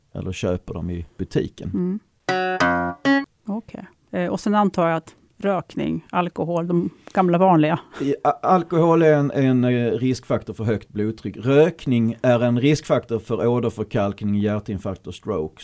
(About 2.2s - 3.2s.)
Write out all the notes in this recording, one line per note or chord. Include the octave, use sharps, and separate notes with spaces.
F#3
F2
C#4